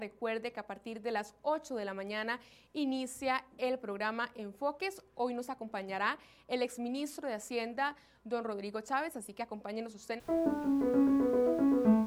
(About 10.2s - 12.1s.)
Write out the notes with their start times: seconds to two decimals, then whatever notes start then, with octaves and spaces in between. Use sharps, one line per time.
10.28 E4
10.46 D4
10.64 C#4
10.81 B3
10.94 C#4
11.07 C#4
11.20 B3
11.33 B3
11.46 E4
11.59 C#4
11.72 B3
11.85 A3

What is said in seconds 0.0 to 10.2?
Recuerde que a partir de las 8 de la mañana inicia el programa Enfoques. Hoy nos acompañará el exministro de Hacienda, don Rodrigo Chávez, así que acompáñenos usted en